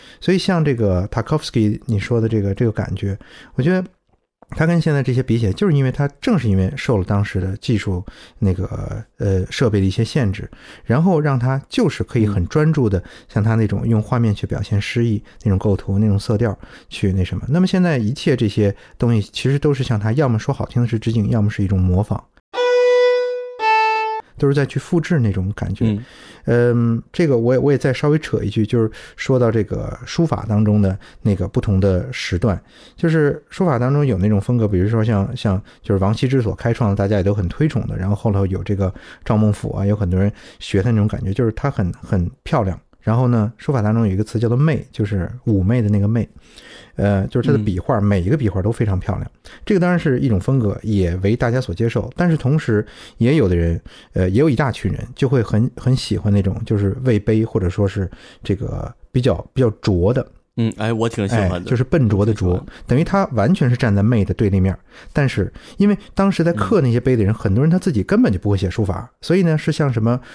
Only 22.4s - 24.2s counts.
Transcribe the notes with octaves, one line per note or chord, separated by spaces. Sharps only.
B4
A4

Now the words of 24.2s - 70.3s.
都是在去复制那种感觉，嗯，这个我也我也再稍微扯一句，就是说到这个书法当中的那个不同的时段，就是书法当中有那种风格，比如说像像就是王羲之所开创的，大家也都很推崇的，然后后头有这个赵孟俯啊，有很多人学他那种感觉，就是他很很漂亮。然后呢，书法当中有一个词叫做媚，就是妩媚的那个媚。呃，就是它的笔画，每一个笔画都非常漂亮。这个当然是一种风格，也为大家所接受。但是同时，也有的人，呃，也有一大群人就会很很喜欢那种，就是魏碑或者说是这个比较比较拙的。嗯，哎，我挺喜欢的，就是笨拙的拙，等于他完全是站在媚的对立面。但是因为当时在刻那些碑的人，很多人他自己根本就不会写书法，所以呢，是像什么